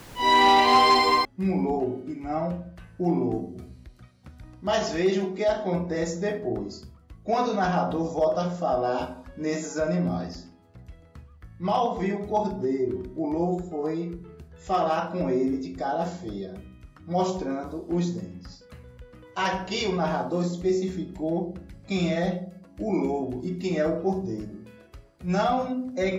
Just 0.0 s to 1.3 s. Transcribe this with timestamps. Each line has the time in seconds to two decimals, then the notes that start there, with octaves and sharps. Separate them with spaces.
0.19 B3 D#4 G4 B5
0.66 C6